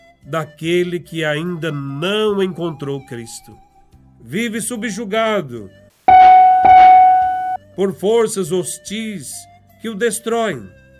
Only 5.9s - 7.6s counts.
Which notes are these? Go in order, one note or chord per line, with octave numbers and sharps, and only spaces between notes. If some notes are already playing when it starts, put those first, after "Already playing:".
F#5
F#5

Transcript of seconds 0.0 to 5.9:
daquele que ainda não encontrou Cristo. Vive subjugado